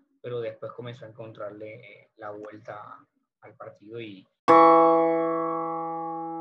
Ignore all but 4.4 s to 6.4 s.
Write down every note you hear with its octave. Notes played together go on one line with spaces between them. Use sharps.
E3 C#6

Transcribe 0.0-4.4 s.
pero después comenzó a encontrarle eh, la vuelta al partido y